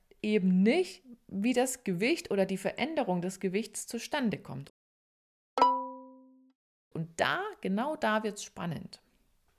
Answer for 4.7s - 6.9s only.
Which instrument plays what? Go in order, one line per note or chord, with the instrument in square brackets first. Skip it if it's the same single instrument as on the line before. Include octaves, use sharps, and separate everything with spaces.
[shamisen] C4 B5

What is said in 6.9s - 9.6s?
Und da, genau da wird es spannend.